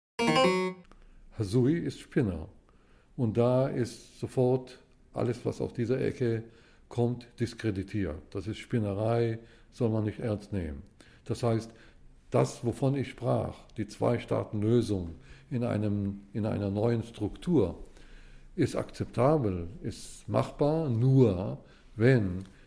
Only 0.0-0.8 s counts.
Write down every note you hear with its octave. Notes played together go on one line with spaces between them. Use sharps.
A#3
D#3
C4
F#3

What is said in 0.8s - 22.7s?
Hasui ist Spinner. Und da ist sofort alles, was auf dieser Ecke kommt, diskreditiert. Das ist Spinnerei, soll man nicht ernst nehmen. Das heißt, das, wovon ich sprach, die Zwei-Staaten-Lösung in, in einer neuen Struktur, ist akzeptabel, ist machbar, nur wenn